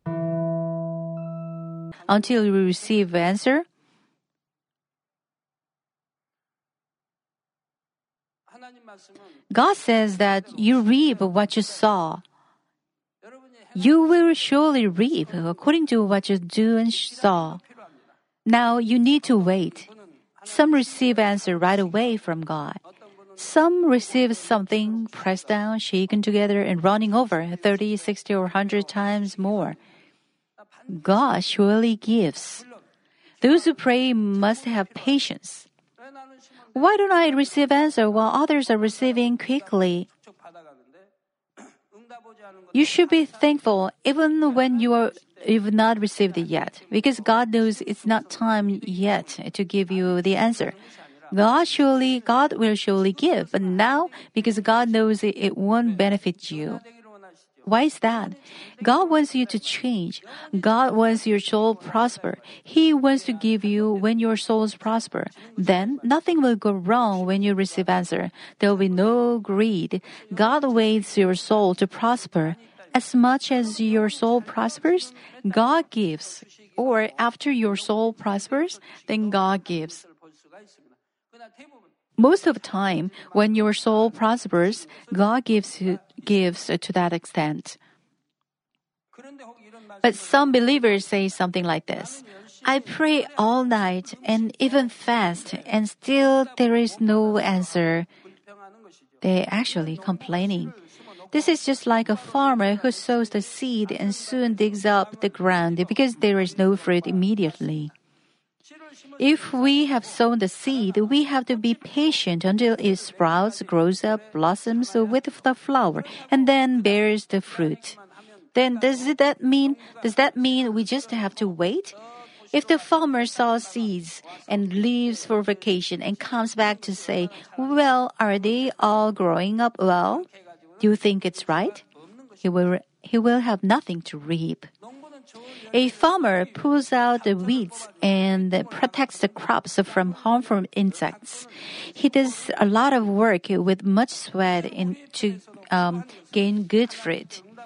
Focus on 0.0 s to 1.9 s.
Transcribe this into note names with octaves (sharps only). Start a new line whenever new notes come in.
E3
E6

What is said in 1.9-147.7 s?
until you receive answer? God says that you reap what you sow. You will surely reap according to what you do and sow. Now you need to wait. Some receive answer right away from God. Some receive something pressed down, shaken together, and running over 30, 60, or 100 times more. God surely gives. Those who pray must have patience. Why don't I receive answer while others are receiving quickly? You should be thankful even when you are you've not received it yet, because God knows it's not time yet to give you the answer. God surely, God will surely give, but now, because God knows it, it won't benefit you. Why is that? God wants you to change. God wants your soul prosper. He wants to give you when your souls prosper. Then nothing will go wrong when you receive answer. There will be no greed. God waits your soul to prosper. As much as your soul prospers, God gives. Or after your soul prospers, then God gives. Most of the time, when your soul prospers, God gives, gives to that extent. But some believers say something like this I pray all night and even fast, and still there is no answer. They're actually complaining. This is just like a farmer who sows the seed and soon digs up the ground because there is no fruit immediately. If we have sown the seed, we have to be patient until it sprouts, grows up, blossoms with the flower, and then bears the fruit. Then does that mean does that mean we just have to wait? If the farmer sows seeds and leaves for vacation and comes back to say, "Well, are they all growing up well?" Do you think it's right? He will he will have nothing to reap. A farmer pulls out the weeds and protects the crops from harmful insects. He does a lot of work with much sweat in, to um, gain good fruit.